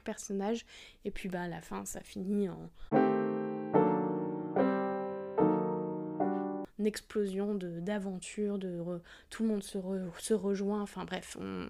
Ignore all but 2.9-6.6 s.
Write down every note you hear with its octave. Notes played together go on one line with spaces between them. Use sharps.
D#3 A3 C4 G4
D#3 F#3 A#3 D4 A4
G3 C4 G4
D#3 F#3 A#3 D#4 A4
G3 D4 F#4